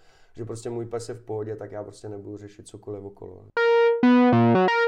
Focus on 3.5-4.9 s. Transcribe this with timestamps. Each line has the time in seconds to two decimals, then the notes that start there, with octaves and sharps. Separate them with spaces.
3.57 A#4
4.03 B3
4.32 A#2
4.55 F#3
4.68 A#4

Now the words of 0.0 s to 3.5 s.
Že prostě můj pes je v pohodě, tak já prostě nebudu řešit cokoliv okolo.